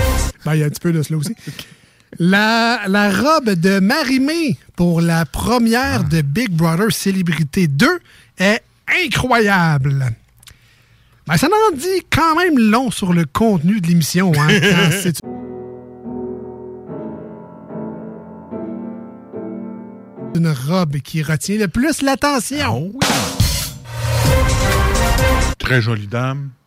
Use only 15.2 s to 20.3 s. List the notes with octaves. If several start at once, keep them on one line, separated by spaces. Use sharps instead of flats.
E1 E2 B2 F#3 B3
E1 E2 B2 F#3 B3
F1 F2 C#3 E3 A3
F1 F2 C#3 E3 A3
A#2 G3 C4 E4 A4
A#2 G3 C4 E4 A4
C3 F3 A3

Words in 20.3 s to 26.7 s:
une robe qui retient le plus l'attention. Très jolie dame.